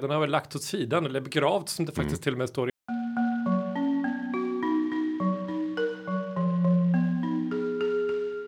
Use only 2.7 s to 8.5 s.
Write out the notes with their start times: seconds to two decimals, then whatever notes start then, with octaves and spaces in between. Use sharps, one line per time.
2.88 A#3
3.17 A#3
3.46 F#3
3.76 C#4
4.04 B3
4.34 F#4
4.63 D#4
4.92 D#4
5.20 F#3
5.48 D#4
5.77 A#4
6.08 F#3
6.36 F3
6.64 F3
6.94 B3
7.23 D#4
7.51 G#4
7.81 G#4
8.09 G#4